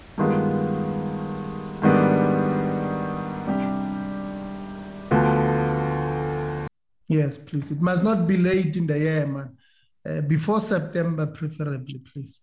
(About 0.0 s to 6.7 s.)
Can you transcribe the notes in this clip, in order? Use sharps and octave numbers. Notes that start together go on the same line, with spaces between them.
G2 D#3 G#3 B3 F4
G#2 D#3 G3 B3 D4
C3 G3 D4 G4
D2 D3 F3 B3 F4